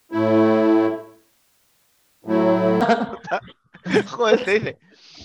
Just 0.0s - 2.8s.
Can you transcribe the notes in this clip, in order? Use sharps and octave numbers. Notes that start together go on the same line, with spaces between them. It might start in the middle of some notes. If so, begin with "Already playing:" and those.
A2 A3 E4
A2 F#3 A3 E4